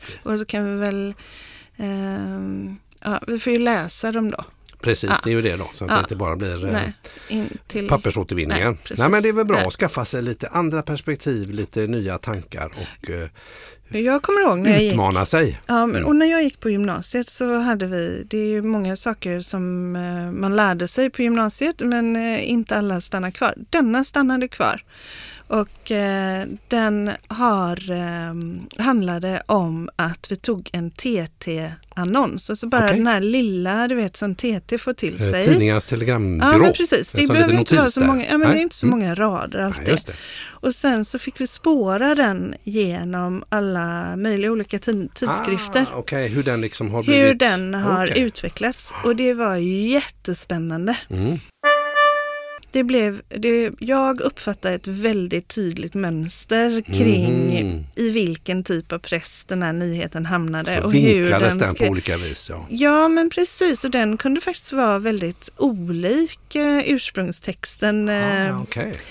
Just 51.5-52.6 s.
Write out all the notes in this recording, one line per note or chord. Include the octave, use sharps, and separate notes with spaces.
D5
D5